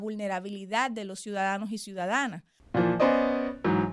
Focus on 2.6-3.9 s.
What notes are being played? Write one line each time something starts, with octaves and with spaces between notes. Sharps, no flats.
A#2 E3 F3
B3 C#4 C5 D5 D#5
G#2 E3 F#3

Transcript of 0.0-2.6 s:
vulnerabilidad de los ciudadanos y ciudadanas.